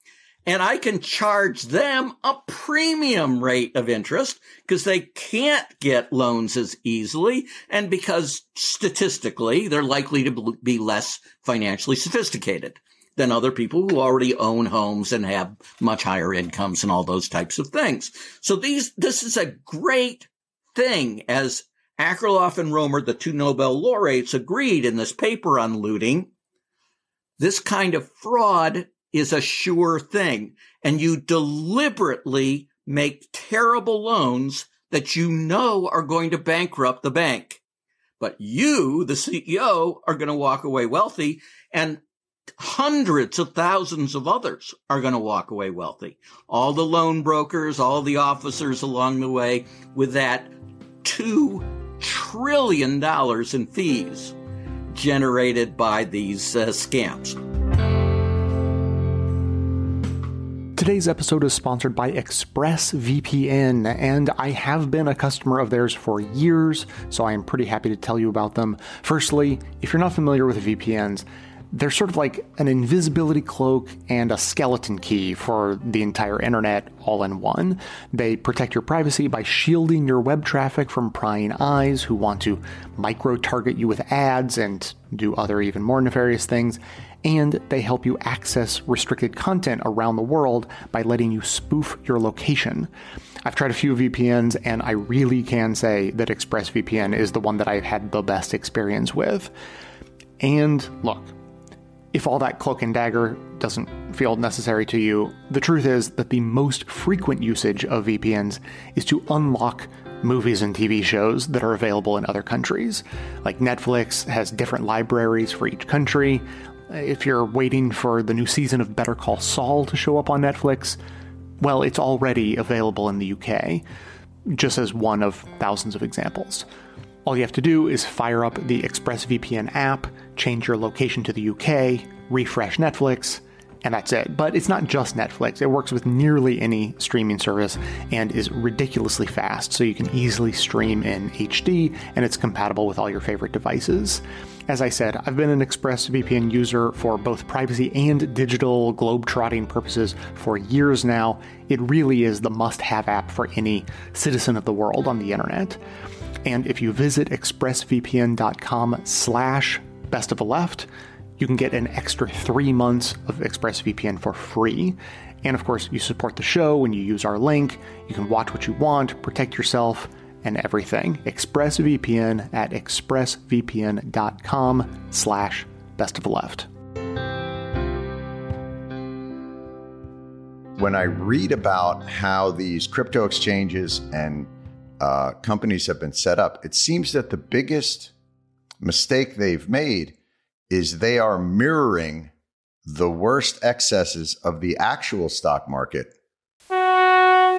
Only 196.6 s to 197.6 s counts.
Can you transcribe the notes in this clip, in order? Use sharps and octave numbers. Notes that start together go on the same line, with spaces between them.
F#4